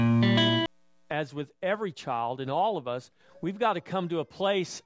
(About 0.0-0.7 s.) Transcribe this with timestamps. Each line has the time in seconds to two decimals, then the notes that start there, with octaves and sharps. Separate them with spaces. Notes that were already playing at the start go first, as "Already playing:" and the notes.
Already playing: A#2
0.23 G3
0.37 E4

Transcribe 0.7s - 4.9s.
as with every child and all of us, we've got to come to a place